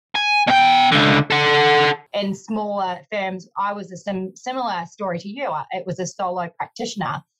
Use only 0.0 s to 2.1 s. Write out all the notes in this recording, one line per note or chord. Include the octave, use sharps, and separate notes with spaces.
G#5
B2 G5
C#2 D3
A4 F#5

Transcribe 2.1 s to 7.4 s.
in smaller firms, I was a sim- similar story to you. It was a solo practitioner